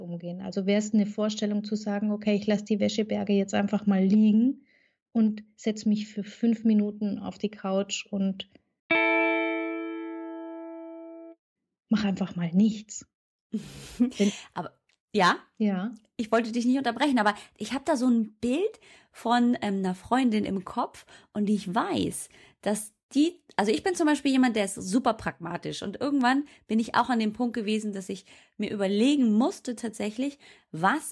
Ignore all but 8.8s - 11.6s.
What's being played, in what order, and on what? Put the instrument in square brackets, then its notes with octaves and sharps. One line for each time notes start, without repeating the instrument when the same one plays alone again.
[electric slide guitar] E4 A4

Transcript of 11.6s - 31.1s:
mache einfach mal nichts. Aber ja? Ja. Ich wollte dich nicht unterbrechen, aber ich habe da so ein Bild von ähm, einer Freundin im Kopf und ich weiß, dass die, also ich bin zum Beispiel jemand, der ist super pragmatisch und irgendwann bin ich auch an dem Punkt gewesen, dass ich mir überlegen musste tatsächlich, was